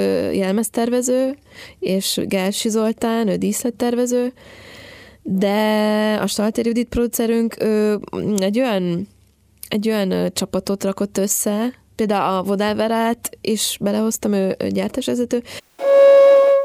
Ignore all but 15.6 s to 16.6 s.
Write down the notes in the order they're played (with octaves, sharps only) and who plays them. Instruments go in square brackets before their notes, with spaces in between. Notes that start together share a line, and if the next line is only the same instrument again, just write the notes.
[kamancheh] C#5